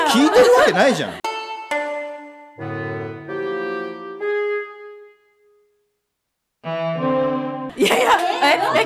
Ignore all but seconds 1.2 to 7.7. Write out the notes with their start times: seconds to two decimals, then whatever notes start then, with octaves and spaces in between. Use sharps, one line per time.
1.24 A4
1.71 D4
2.59 F#2 A2 D3 B3
3.28 F3 F#3 A#3 E4 G4
4.20 G#4
6.63 E3
6.99 D3 C4